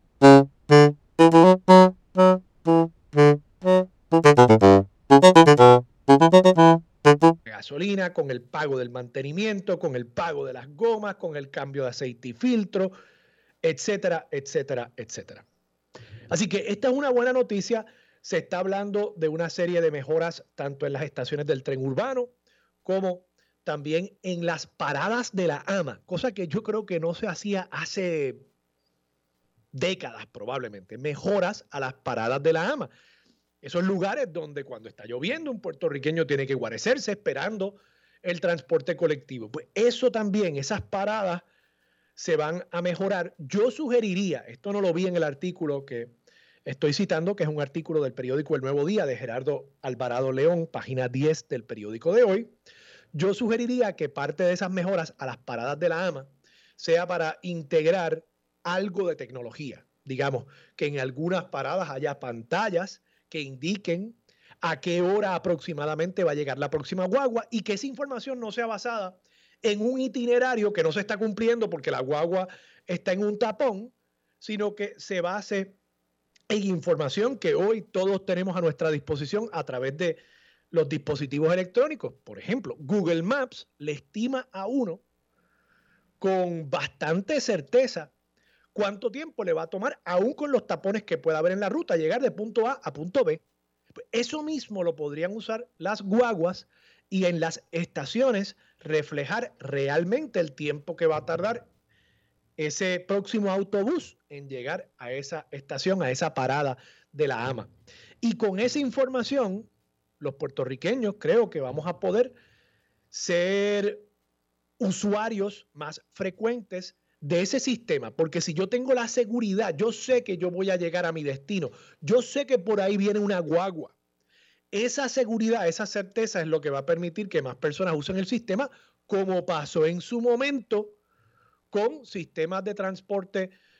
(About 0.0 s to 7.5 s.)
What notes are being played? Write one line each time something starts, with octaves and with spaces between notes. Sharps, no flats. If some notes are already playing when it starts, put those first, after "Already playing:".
C#3
D3
E3
E3
F#3
F#3
F#3
E3
D3
F#3
E3
D3
B2
A2
G2
C#3
F#3
E3
D3
B2
C#3
E3
F#3
F#3
E3
D3
E3